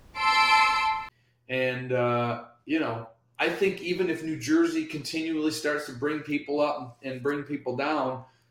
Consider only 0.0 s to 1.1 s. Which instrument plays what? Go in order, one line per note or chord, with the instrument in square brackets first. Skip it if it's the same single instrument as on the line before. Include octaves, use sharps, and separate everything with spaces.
[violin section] A5 C6 E6 D7